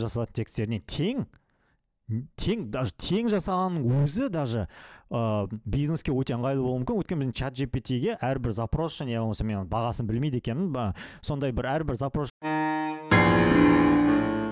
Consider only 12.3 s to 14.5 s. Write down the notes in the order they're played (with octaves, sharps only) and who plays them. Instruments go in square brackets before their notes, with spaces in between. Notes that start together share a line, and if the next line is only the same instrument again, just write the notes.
[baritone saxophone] D#3
[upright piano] A#1 G#6 C7 [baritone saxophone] E2
[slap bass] C4 D4
[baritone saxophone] A2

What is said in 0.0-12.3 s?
жасаған тексттеріне тең тең даже тең жасағанның өзі даже ыыы бизнеске өте ыңғайлы болуы мүмкін. Өйткені біздің чат gpt-ге әрбір запрос үшін я болмаса мен бағасын білмейді екенмін ба сондай бір әрбір запрос